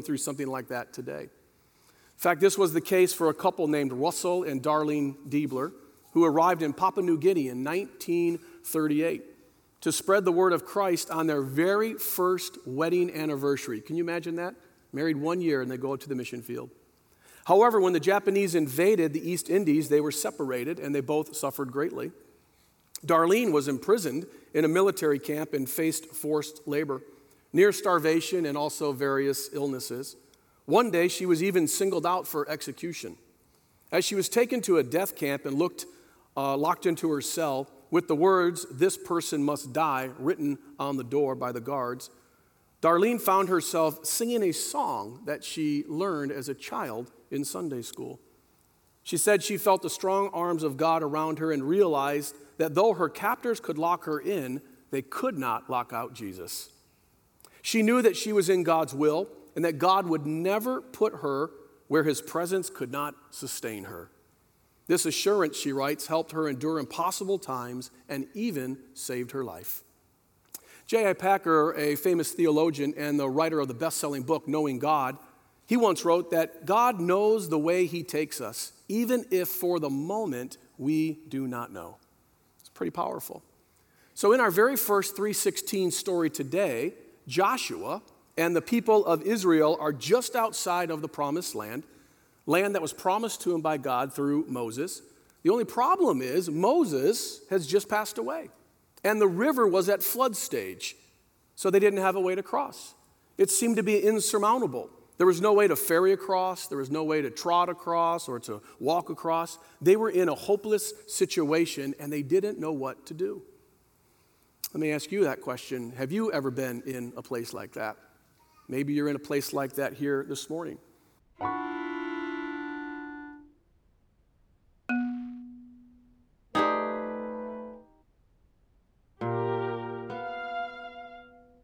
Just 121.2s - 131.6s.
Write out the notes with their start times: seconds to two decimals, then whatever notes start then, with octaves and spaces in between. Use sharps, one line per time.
121.41 D4 E4 F4 F#5 B5 C#6
124.89 B3
126.55 F3 G3 A3 D#4 G4 G#4 B4
129.21 A#2 G4 A#4
130.10 B3 F5